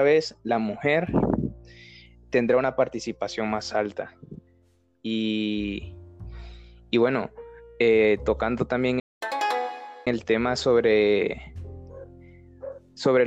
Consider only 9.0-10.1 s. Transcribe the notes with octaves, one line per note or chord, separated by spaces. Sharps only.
A3
C#4
G#4
B3